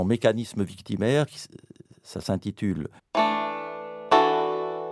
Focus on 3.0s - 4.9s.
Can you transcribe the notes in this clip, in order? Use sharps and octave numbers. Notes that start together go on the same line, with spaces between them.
E3 A3 D4
E3 D4 F#4 A4